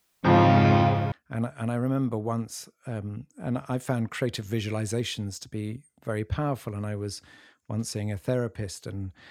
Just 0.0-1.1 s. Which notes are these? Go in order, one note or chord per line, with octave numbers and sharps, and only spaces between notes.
F2 G#2 C#3 F3 C4 F4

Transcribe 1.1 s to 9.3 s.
And and I remember once, um, and I found creative visualizations to be very powerful. And I was once seeing a therapist, and